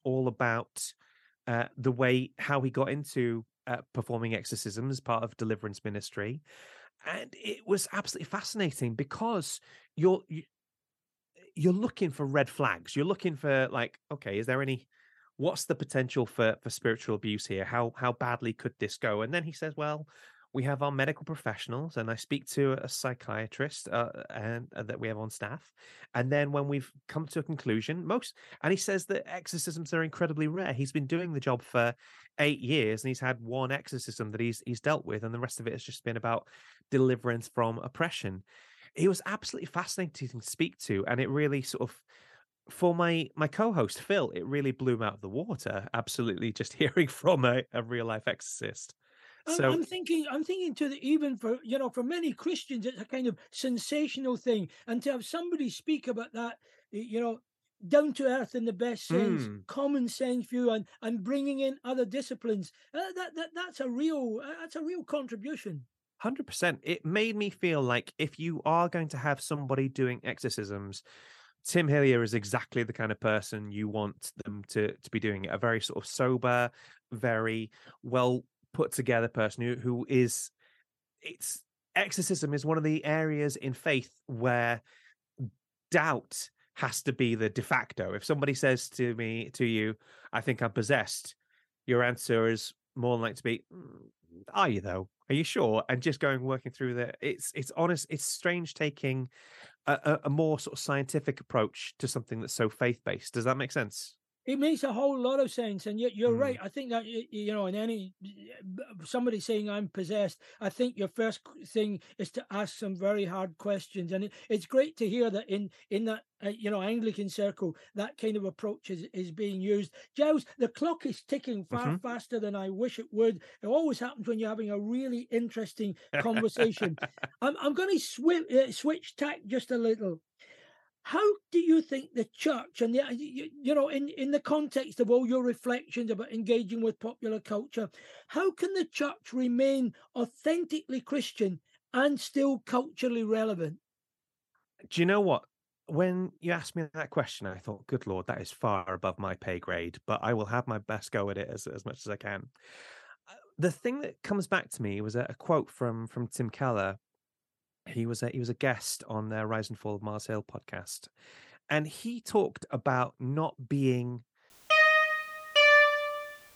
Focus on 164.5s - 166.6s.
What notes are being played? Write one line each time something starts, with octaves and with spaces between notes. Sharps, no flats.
D#5
D5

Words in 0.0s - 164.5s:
all about uh, the way how he got into uh, performing exorcism as part of deliverance ministry, and it was absolutely fascinating because you're you, you're looking for red flags. You're looking for like, okay, is there any what's the potential for for spiritual abuse here? How how badly could this go? And then he says, well, we have our medical professionals, and I speak to a psychiatrist uh, and uh, that we have on staff. And then when we've come to a conclusion, most and he says that exorcisms are incredibly rare. He's been doing the job for eight years, and he's had one exorcism that he's he's dealt with, and the rest of it has just been about deliverance from oppression. He was absolutely fascinating to speak to, and it really sort of for my my co-host Phil, it really blew him out of the water. Absolutely, just hearing from a, a real life exorcist. So I'm thinking, I'm thinking to the even for you know for many Christians, it's a kind of sensational thing, and to have somebody speak about that, you know, down to earth in the best sense, Mm. common sense view, and and bringing in other disciplines, uh, that that that's a real uh, that's a real contribution. Hundred percent. It made me feel like if you are going to have somebody doing exorcisms, Tim Hillier is exactly the kind of person you want them to to be doing it. A very sort of sober, very well put together person who who is. It's exorcism is one of the areas in faith where doubt has to be the de facto. If somebody says to me to you, "I think I'm possessed," your answer is more likely to be, "Mm, "Are you though?" Are you sure? And just going working through the it's it's honest. It's strange taking a, a, a more sort of scientific approach to something that's so faith based. Does that make sense? It makes a whole lot of sense, and yet you're Mm. right. I think that you know, in any somebody saying I'm possessed, I think your first thing is to ask some very hard questions, and it, it's great to hear that in in that uh, you know Anglican circle that kind of approach is is being used. Giles, the clock is ticking far faster than I wish it would. It always happens when you're having a really interesting conversation. I'm I'm going to swi- uh, switch tack just a little how do you think the church and the you, you know in in the context of all your reflections about engaging with popular culture how can the church remain authentically christian and still culturally relevant Do you know what? When you asked me that question, I thought, "Good lord, that is far above my pay grade." But I will have my best go at it as as much as I can. Uh, The thing that comes back to me was a, a quote from from Tim Keller. He was a he was a guest on their Rise and Fall of Mars Hill podcast, and he talked about not being